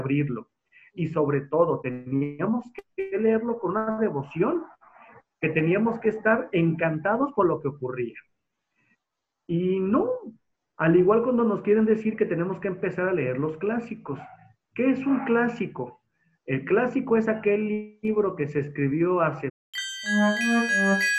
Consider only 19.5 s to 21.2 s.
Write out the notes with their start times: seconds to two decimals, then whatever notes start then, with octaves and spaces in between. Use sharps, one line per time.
19.74 G6 B6 G7
20.06 G#3 G#6
20.37 A#3 B6 D#7
20.69 G3 G#6
21.01 B6 D#7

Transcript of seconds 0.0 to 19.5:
abrirlo. Y sobre todo, teníamos que leerlo con una devoción, que teníamos que estar encantados por lo que ocurría. Y no, al igual cuando nos quieren decir que tenemos que empezar a leer los clásicos. ¿Qué es un clásico? El clásico es aquel libro que se escribió hace